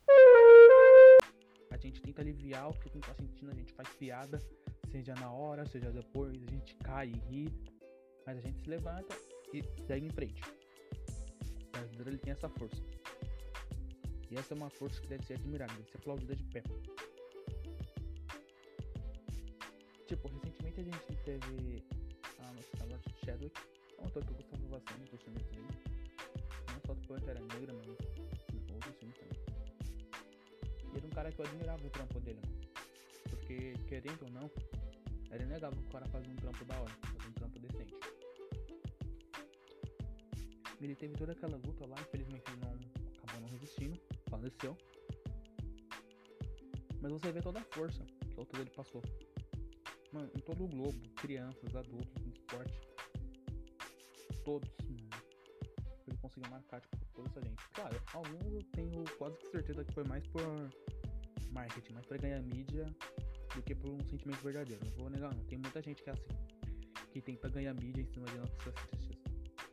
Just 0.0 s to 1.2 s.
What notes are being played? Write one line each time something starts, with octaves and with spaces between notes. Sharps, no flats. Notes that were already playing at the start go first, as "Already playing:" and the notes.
C#5
C5
B4
A#4
C5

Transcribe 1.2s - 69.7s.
A gente tenta aliviar o que a gente tá sentindo, a gente faz piada, seja na hora, seja depois, a gente cai e ri, mas a gente se levanta e segue em frente. O brasileiro ele tem essa força. E essa é uma força que deve ser admirada, deve ser aplaudida de pé. Tipo, recentemente a gente teve a nossa morte de Chadwick, é um ator que eu gostava bastante dos filmes dele. Não só do Pantera Negra, mas outros filmes também. E era um cara que eu admirava o trampo dele, mano. Porque, querendo ou não, era inegável o cara fazer um trampo da hora, fazer um trampo decente. Ele teve toda aquela luta lá, infelizmente ele não acabou não resistindo, faleceu. Mas você vê toda a força que o autor dele passou. Mano, em todo o globo, crianças, adultos, no esporte. Todos, mano. Ele conseguiu marcar, tipo, toda essa gente. Claro, alguns eu tenho quase que certeza que foi mais por marketing, mais pra ganhar mídia do que por um sentimento verdadeiro. Não vou negar, não. Tem muita gente que é assim, que tenta ganhar mídia em cima de nossas tristes.